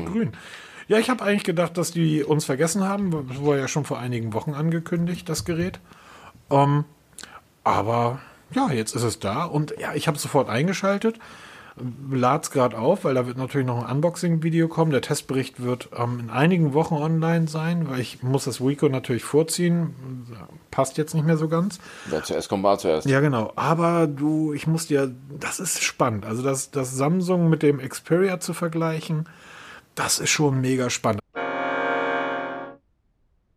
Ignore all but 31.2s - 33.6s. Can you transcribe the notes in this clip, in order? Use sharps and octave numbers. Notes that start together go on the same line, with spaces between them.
C3 D#3 F3 A#3 C#4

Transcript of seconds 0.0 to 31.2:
Mintgrün. Ja, ich habe eigentlich gedacht, dass die uns vergessen haben. Das war ja schon vor einigen Wochen angekündigt, das Gerät. Ähm, aber ja, jetzt ist es da und ja, ich habe sofort eingeschaltet. Lad's gerade auf, weil da wird natürlich noch ein Unboxing-Video kommen. Der Testbericht wird ähm, in einigen Wochen online sein, weil ich muss das Wico natürlich vorziehen. Passt jetzt nicht mehr so ganz. Wer zuerst kommt, mal zuerst. Ja, genau. Aber du, ich muss dir, das ist spannend. Also das, das Samsung mit dem Xperia zu vergleichen, das ist schon mega spannend.